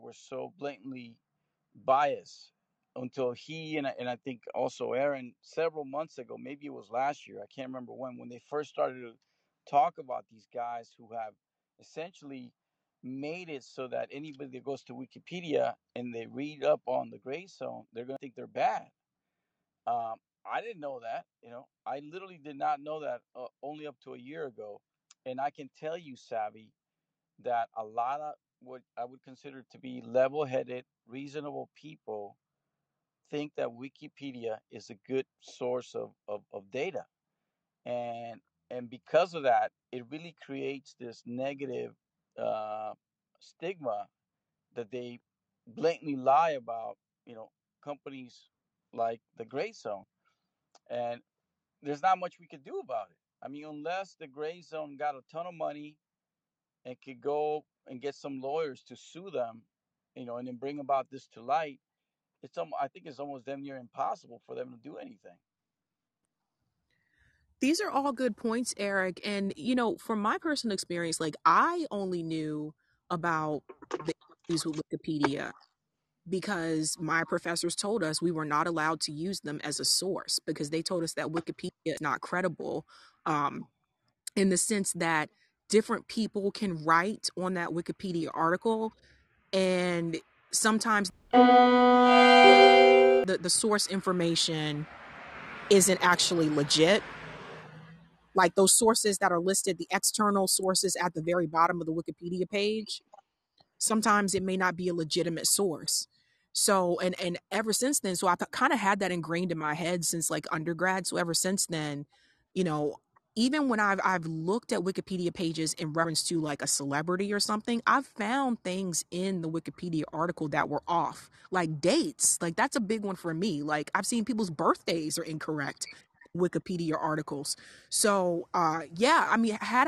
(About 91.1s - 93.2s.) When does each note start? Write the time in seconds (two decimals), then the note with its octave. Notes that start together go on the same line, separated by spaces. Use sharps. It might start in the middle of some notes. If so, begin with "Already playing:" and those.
91.34 B3 F#5
92.07 F5 G5
92.44 G4 C5